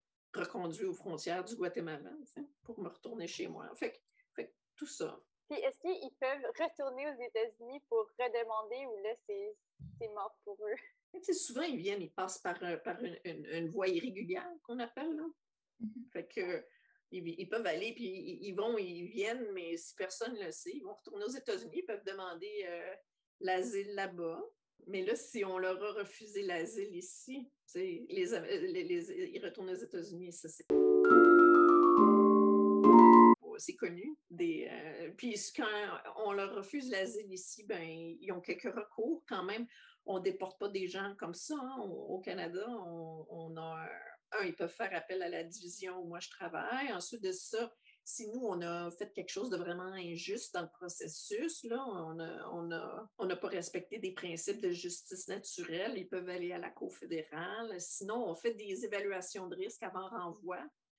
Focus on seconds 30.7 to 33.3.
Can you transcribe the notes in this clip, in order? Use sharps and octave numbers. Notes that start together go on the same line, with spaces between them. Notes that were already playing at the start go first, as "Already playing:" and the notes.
Already playing: D4 F#4 A4
F6
B3 D4 F4 E6
F6
E6
D#6
D6
C#6
A3 D4 G4 C6
A#3 D4 F4 G#4 C6
A#5
B5
C6